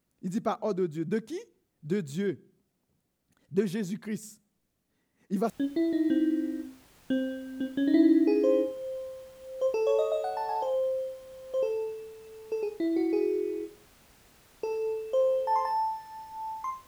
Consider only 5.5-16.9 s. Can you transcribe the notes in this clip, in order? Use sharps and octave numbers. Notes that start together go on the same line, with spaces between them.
C#4
E4
D#4
C4
C4
C4
C#4
D#4
E4
G#4
C5
C5
A4
C#5
D#5
D#5
F#5
A5
G#5
C5
C5
A4
A4
G#4
E4
F#4
G#4
A4
C5
A5
C6
A5
C6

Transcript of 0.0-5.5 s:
Il dit par ordre de Dieu. De qui? De Dieu. De Jésus-Christ. Il va